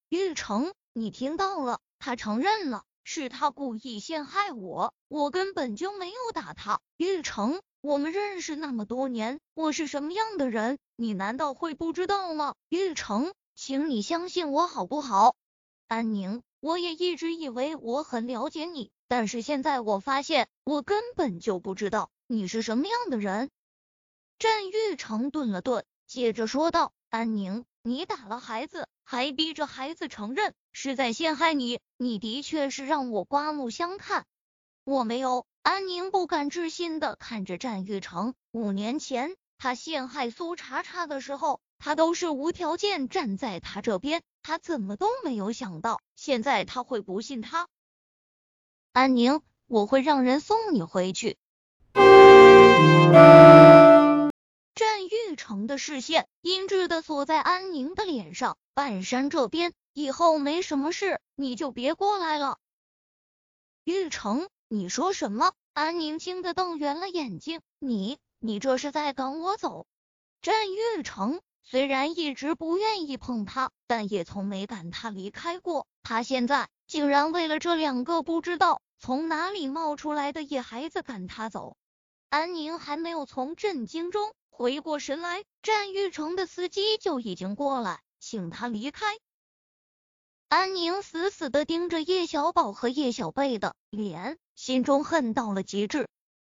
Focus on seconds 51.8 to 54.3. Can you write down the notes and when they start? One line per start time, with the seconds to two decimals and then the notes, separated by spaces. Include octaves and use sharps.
51.97 A#1 A#3 G4 C5
52.77 D#3 F3
53.13 D4 E5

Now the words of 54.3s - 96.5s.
战玉成的视线阴鸷的锁在安宁的脸上。半山这边以后没什么事，你就别过来了。玉成，你说什么？安宁惊得瞪圆了眼睛。你，你这是在赶我走？战玉成虽然一直不愿意碰他，但也从没赶他离开过。他现在。竟然为了这两个不知道从哪里冒出来的野孩子赶他走！安宁还没有从震惊中回过神来，战玉成的司机就已经过来，请他离开。安宁死死的盯着叶小宝和叶小贝的脸，心中恨到了极致。